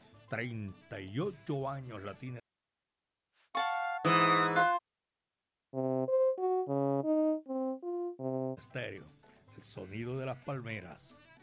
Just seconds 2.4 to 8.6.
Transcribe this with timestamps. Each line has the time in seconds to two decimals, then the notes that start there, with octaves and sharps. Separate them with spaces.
3.55 F5 F#5 A5 C#6
4.05 G#2 E3 D#6
4.56 F4 C5 F#6
5.74 C3
6.08 C5
6.38 F#4
6.68 C#3
7.04 D#4
7.47 C4
7.83 F4
8.19 C3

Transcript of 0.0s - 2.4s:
38 años Latina